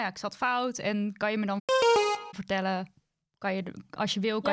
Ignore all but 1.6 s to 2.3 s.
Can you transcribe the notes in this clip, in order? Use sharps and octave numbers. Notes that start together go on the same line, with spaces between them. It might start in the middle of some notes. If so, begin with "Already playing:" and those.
C5
A#4
G#4